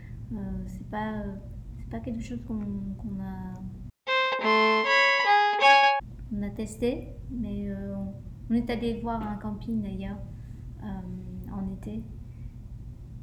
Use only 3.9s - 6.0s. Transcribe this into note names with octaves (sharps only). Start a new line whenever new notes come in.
C5
A3 C6
C#5 B5
G#4
C#5 G#5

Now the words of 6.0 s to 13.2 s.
on a testé, mais on, est allé voir un camping d'ailleurs en été.